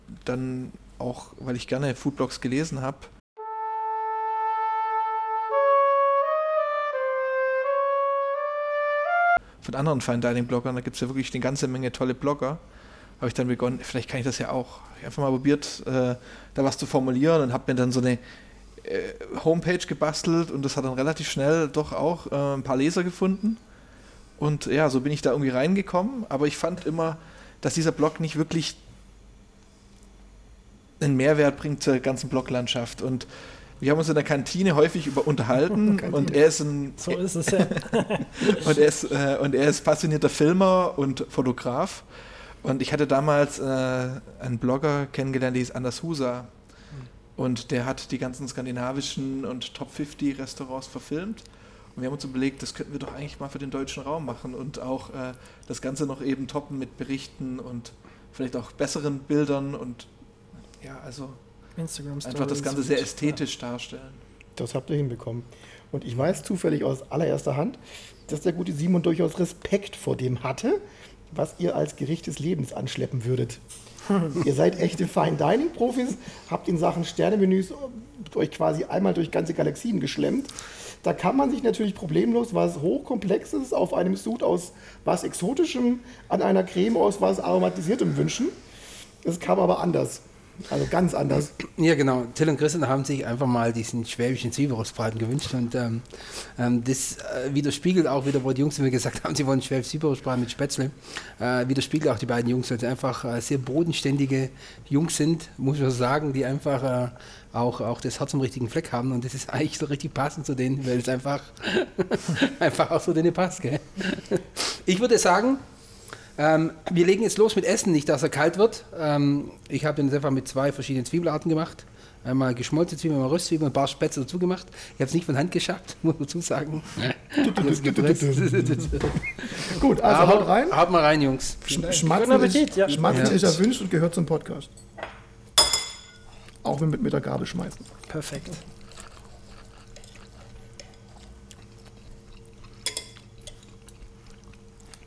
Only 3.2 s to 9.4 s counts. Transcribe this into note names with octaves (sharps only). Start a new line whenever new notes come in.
A4
C#5
D#5
D5
C5
C#5
D5
F5